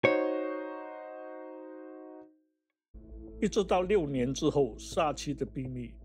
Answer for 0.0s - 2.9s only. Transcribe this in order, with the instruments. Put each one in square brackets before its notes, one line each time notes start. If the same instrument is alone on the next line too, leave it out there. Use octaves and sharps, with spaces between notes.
[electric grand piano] D#4 F#4 C5 [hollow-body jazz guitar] C#5